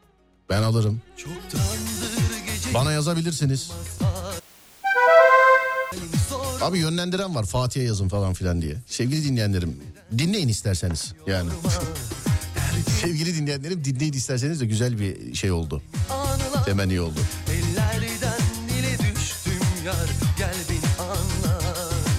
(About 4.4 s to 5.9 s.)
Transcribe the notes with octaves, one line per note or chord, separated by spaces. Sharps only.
G5
B4
E5
C5